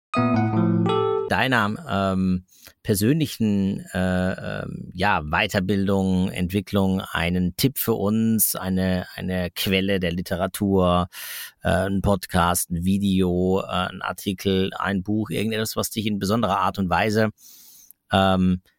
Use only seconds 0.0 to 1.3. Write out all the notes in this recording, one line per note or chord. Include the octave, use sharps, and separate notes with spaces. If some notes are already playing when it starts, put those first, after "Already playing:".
A#2 B3 E5 D#6
A2 F#5
A2 F3
G4 A4